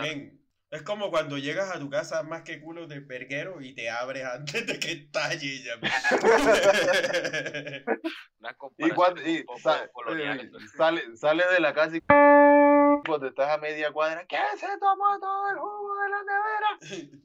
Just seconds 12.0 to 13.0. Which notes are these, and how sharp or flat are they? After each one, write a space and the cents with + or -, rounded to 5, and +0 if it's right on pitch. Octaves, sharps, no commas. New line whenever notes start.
D4 -30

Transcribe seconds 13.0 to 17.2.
cuando estás a media cuadra, ¿qué se tomó todo el jugo de la nevera?